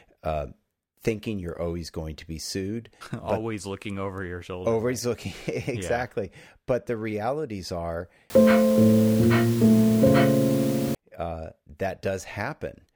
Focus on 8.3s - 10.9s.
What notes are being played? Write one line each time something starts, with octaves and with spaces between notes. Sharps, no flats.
A3 C5
A2
A#2
A3
C#3 C5